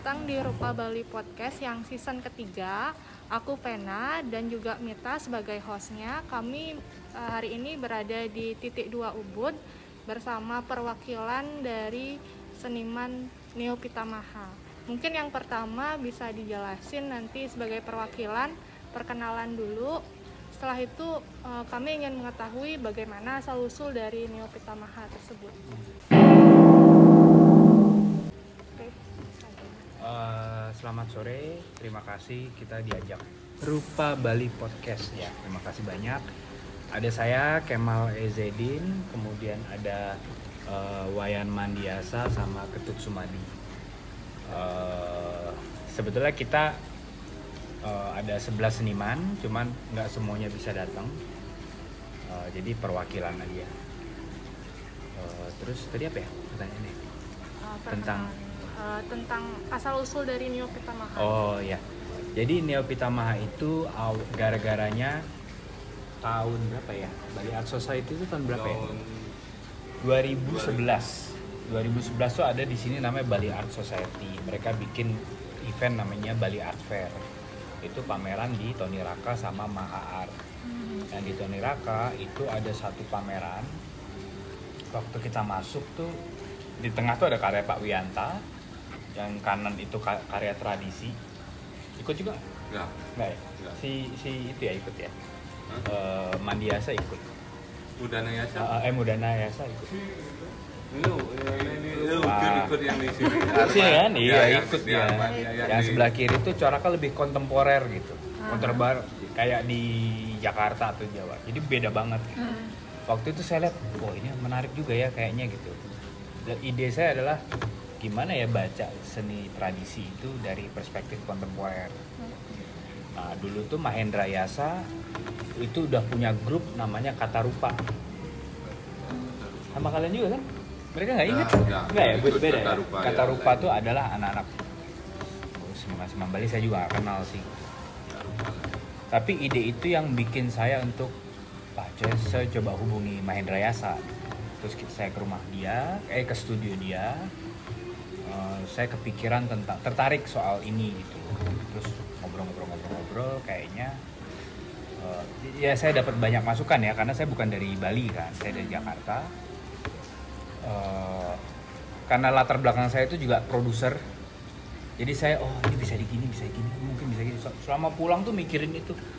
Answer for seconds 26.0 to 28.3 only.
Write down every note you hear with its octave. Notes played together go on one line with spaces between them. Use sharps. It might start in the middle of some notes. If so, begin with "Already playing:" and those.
D#3 E3 G3 G#3 A#3 C#4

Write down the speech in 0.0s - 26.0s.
datang di Rupa Bali Podcast yang season ketiga. Aku Pena dan juga Mita sebagai hostnya. Kami uh, hari ini berada di titik dua Ubud bersama perwakilan dari seniman Neo Pitamaha. Mungkin yang pertama bisa dijelasin nanti sebagai perwakilan perkenalan dulu. Setelah itu uh, kami ingin mengetahui bagaimana asal usul dari Neo Pitamaha tersebut.